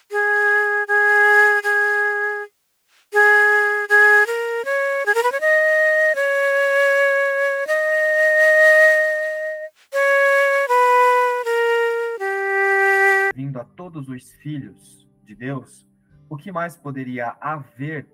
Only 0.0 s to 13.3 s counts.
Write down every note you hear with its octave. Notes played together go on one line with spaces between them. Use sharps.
G#4
G#4
G#4
G#4
G#4
A#4
C#5
G#4
A#4
B4
C#5
D#5
C#5
D#5
C#5
B4
A#4
G4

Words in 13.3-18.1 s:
vindo a todos os filhos de Deus, o que mais poderia haver